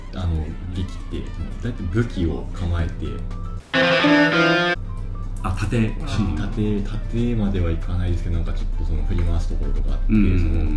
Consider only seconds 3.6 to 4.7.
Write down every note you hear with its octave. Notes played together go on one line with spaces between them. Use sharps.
E3 C4
F3
E3
F3
E3 D4
E3 F3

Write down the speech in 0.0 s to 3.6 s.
あの劇って大体武器を構えて